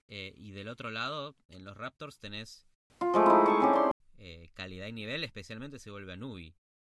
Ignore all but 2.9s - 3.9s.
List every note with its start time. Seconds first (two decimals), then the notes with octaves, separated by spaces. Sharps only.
3.01 F4
3.14 F3 G#3 A3
3.26 D#4 E4
3.46 G#4 A5 C#6
3.60 C4 C#4 G4
3.73 D5 C6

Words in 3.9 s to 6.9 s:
eh, calidad y nivel, especialmente si vuelve a Nubi.